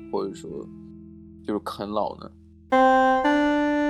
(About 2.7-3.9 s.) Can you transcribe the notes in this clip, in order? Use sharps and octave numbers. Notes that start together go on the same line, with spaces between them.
C4
D4